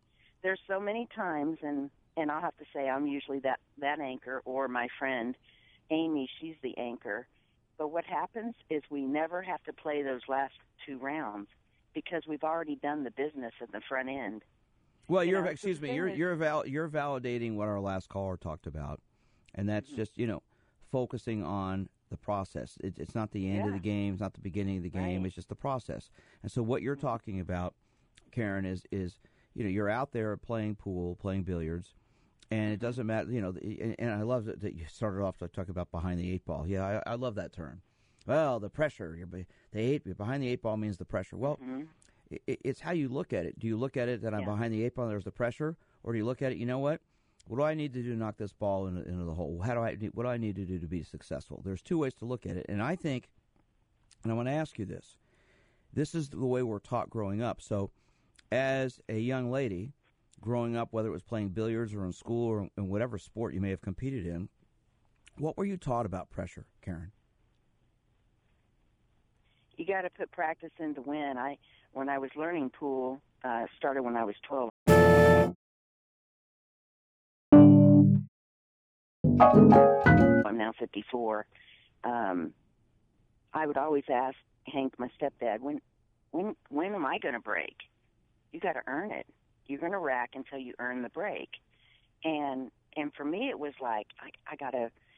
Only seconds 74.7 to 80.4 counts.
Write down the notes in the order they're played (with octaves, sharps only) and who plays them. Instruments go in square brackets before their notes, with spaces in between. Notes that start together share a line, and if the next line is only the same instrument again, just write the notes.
[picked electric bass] F2 B2 E3 [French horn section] F3 [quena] A4 [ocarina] D5
[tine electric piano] A2 D3 G3 [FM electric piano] D4
[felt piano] G1
D5 D#5 F#5 G#5 C#6 D#6
G#2 D3 G#3 A3 B3
G#4 A#4 C#5 F5 G5 G#5
E1 G#2 F5 F#6 B6
A#2 C#4